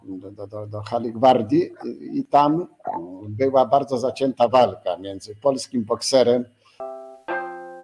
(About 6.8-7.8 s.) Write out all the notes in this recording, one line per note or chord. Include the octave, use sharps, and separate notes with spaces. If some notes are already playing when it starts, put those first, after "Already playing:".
Already playing: C4 G4 E5
F3 C4 G4 C5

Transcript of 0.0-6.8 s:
do, do, do i tam była bardzo zacięta walka między polskim bokserem